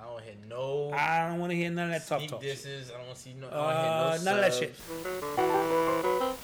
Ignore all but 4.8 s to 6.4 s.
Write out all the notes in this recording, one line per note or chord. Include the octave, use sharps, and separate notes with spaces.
E3
F#3
D3
E3 F#4 F#5
A5
G4 G5
B4 B5
C5 C6
F#3 B4 B5
C4